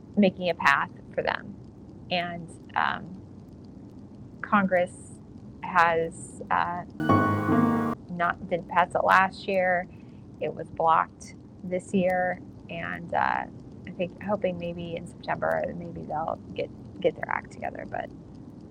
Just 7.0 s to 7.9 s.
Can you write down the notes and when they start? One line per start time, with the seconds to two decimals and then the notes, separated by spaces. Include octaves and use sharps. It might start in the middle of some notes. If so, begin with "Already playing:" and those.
Already playing: D#3 A#3 F#6
7.09 G#2 C#6
7.48 D#3 A#3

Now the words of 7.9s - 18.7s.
not didn't pass it last year. It was blocked this year, and uh, I think hoping maybe in September maybe they'll get get their act together. But